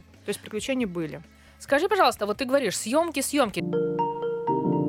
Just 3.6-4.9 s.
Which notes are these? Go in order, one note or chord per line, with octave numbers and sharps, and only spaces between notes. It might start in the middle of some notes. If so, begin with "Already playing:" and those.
Already playing: D3 F3 G3
A#4
A#5
A#4
C3 D#3 A#5
D3 F3
A#5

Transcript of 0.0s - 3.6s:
То есть приключения были. Скажи, пожалуйста, вот ты говоришь, съемки, съемки.